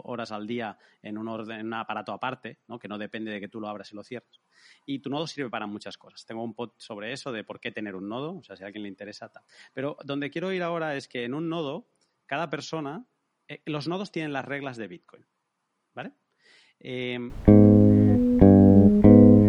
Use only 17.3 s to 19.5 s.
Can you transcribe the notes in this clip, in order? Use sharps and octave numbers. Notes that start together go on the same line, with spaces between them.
G#2 B3
C4
B3
G2 B3
G#3
G#2 B3